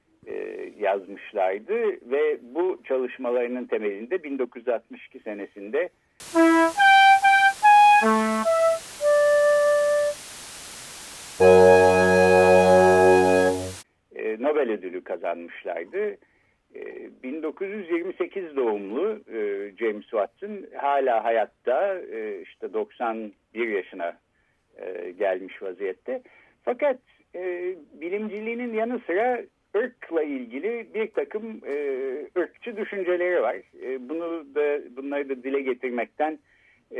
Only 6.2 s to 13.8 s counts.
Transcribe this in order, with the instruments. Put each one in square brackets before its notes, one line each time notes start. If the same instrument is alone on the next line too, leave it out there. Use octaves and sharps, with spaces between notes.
[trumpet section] E4
G5
G5
G#5
A3
E5
[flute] D5
[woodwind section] F#2 [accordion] F#3 G#5